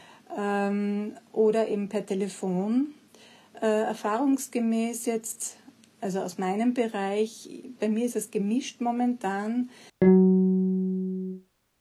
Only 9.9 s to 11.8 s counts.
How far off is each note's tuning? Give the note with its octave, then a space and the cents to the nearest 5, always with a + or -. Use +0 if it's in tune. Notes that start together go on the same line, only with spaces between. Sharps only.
F#3 +20